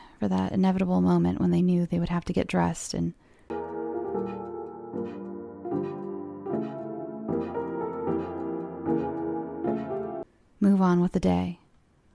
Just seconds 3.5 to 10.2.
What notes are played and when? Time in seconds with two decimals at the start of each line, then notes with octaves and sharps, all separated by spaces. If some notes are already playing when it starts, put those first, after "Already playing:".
Already playing: E2 E3 A#3 A#4
3.94 F4
4.04 G4
4.14 A#2 G3 A#3 A4
4.93 G2 F3 A#3
5.65 F4
5.71 G2 D3 F3 G4
6.46 G4
6.50 C#3 E3 A3 F4
7.28 F2 E3 A#3 G4
7.54 A#4
7.81 A4
8.07 F2 E3 A#3 G4
8.86 E2 C#3 E3 A#3
9.64 C#3 F3 A3 F4
9.90 G4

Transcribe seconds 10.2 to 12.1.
move on with the day.